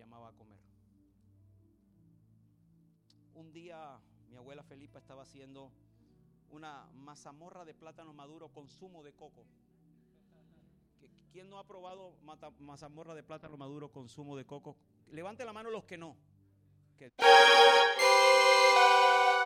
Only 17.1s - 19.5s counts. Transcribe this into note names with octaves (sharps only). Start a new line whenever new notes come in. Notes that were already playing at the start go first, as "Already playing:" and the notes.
G#4 A#4 C#5 G5 G#5 G#6
G4 B4 C5 C7
F#5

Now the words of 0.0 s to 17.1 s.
llamaba a comer. Un día mi abuela Felipa estaba haciendo una mazamorra de plátano maduro con zumo de coco. ¿Quién no ha probado mazamorra de plátano maduro con zumo de coco? Levante la mano los que no. Que